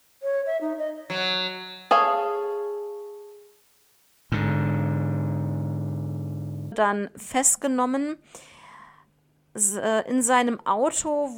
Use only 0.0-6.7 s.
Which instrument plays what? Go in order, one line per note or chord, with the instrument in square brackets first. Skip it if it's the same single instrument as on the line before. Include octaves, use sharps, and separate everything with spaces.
[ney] C#5
E5
D#4
D#5
[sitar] F#3
[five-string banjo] G#4 A4 C#5 F5
[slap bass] G#2 D3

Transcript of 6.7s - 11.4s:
dann festgenommen. Äh, in seinem Auto